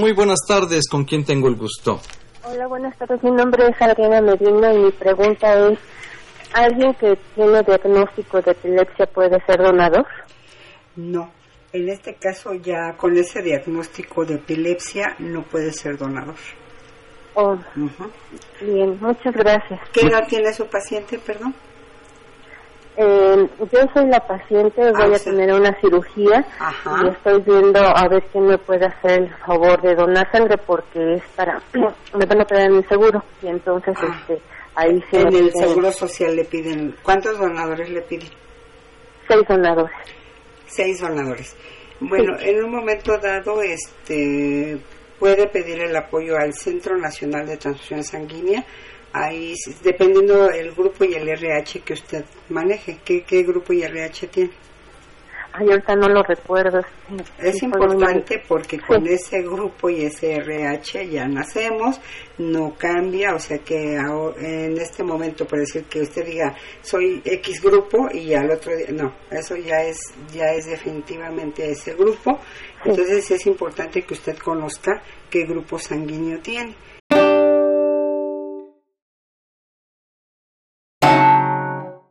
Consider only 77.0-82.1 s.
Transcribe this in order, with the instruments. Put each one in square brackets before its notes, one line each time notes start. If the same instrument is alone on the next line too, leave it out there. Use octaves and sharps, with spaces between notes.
[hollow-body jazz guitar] D4 G4
[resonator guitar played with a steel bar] C#3 F#3 C4 D#4 F#5 A5